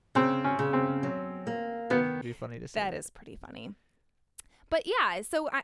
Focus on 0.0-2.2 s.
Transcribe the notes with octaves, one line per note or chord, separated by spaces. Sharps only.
C#3 C4
C#4
C#3
C4
F#3
A#3
D#3 B3